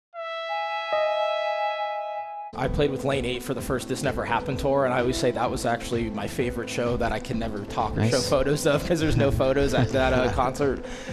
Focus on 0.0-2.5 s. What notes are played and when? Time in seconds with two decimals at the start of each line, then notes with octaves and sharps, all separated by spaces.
0.15 E5
0.49 G#5
0.93 D#5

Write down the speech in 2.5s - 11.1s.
I played with Lane Eight for the first This Never Happened tour, and I always say that was actually my favorite show that I can never talk or Nice. show photos of because there's no photos at that uh, concert.